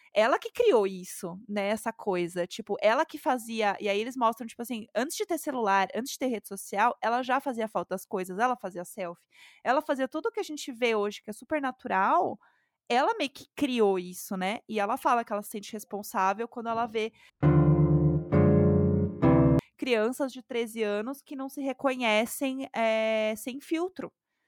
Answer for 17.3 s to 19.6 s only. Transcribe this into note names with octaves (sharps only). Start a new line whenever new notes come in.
D#2 D3 F3
F#2 D3 F3 G#3
D2 C3 E3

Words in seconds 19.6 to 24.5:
crianças de 13 anos que não se reconhecem é, sem filtro.